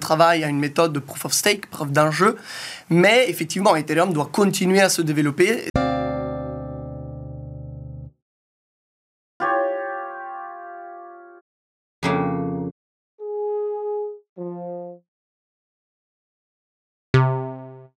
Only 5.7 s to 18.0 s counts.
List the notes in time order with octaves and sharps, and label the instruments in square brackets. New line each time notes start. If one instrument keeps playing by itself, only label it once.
[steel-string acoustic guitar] D2 B2 C4 D5 F5
[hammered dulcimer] F4 G4 C#5
[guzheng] F2 C#3 A#3
[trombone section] G#4
F3
[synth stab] C3